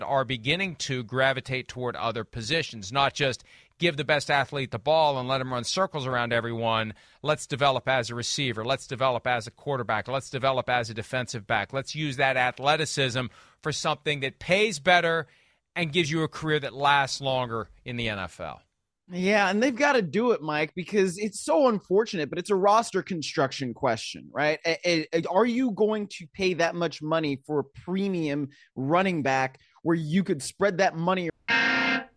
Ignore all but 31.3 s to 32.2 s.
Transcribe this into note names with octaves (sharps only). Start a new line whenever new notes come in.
A#3 C4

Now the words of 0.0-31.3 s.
are beginning to gravitate toward other positions, not just give the best athlete the ball and let him run circles around everyone. Let's develop as a receiver. Let's develop as a quarterback. Let's develop as a defensive back. Let's use that athleticism for something that pays better and gives you a career that lasts longer in the NFL. Yeah, and they've got to do it, Mike, because it's so unfortunate, but it's a roster construction question, right? Are you going to pay that much money for a premium running back where you could spread that money